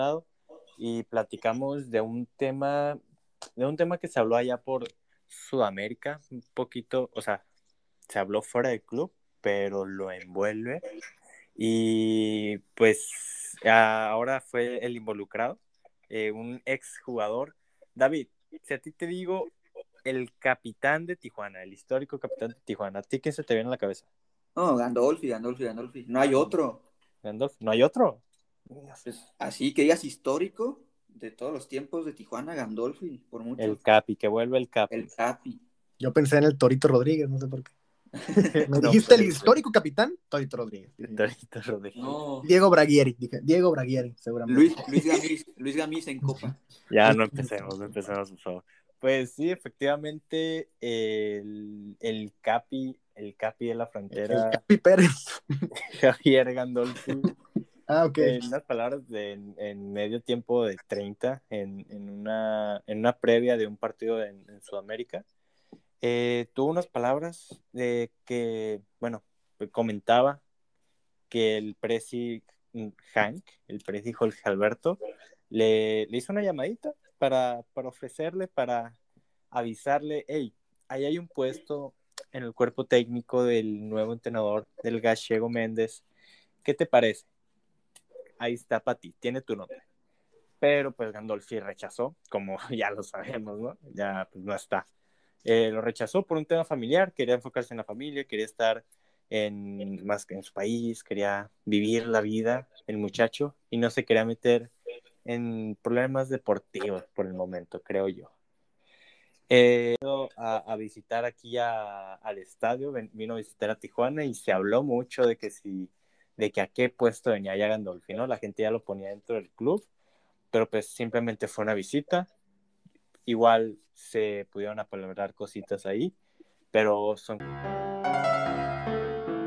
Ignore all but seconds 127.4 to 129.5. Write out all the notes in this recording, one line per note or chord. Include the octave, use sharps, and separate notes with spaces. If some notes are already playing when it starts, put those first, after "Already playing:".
Already playing: C#2
G3
C#3 F#5
F5
E5
F5
C#2
A3
E3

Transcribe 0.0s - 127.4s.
lado y platicamos de un tema de un tema que se habló allá por Sudamérica, un poquito, o sea, se habló fuera del club, pero lo envuelve. Y pues ahora fue el involucrado, eh, un ex jugador. David, si a ti te digo el capitán de Tijuana, el histórico capitán de Tijuana, ¿a ti qué se te viene a la cabeza? No, Gandolfi, Gandolfi, Gandolfi. No hay otro. Gandolfi, ¿no hay otro? Pues, así que digas histórico, de todos los tiempos de Tijuana, Gandolfi, por mucho. El Capi, que vuelve el Capi. El Capi. Yo pensé en el Torito Rodríguez, no sé por qué. ¿Me dijiste el histórico capitán? Torito Rodríguez. Torito Rodríguez. Diego Braguieri, dije. Diego Braguieri, seguramente. Luis, Luis, Gamis, Luis Gamis en Copa. Ya no empecemos, no empecemos, por favor. Pues sí, efectivamente, el, el Capi, el Capi de la frontera. El Capi Pérez. Javier Gandolfi Ah, ok. En unas palabras de, en, medio tiempo de 30, en, en, una, en una previa de un partido en, Sudamérica, eh, tuvo unas palabras de que, bueno, comentaba que el presi Hank, el presi Jorge Alberto, le, le hizo una llamadita para, para ofrecerle, para avisarle, hey, ahí hay un puesto en el cuerpo técnico del nuevo entrenador, del gallego Méndez. ¿Qué te parece? ahí está para ti, tiene tu nombre. Pero pues Gandolfi rechazó, como ya lo sabemos, ¿no? Ya pues no está. Eh, lo rechazó por un tema familiar, quería enfocarse en la familia, quería estar en, más que en su país, quería vivir la vida, el muchacho, y no se quería meter en problemas deportivos por el momento, creo yo. Eh, a, a, visitar aquí al estadio, vino a visitar a Tijuana y se habló mucho de que si de que a qué puesto venía ya Gandolfi, ¿no? La gente ya lo ponía dentro del club, pero pues simplemente fue una visita. Igual se pudieron apalabrar cositas ahí, pero son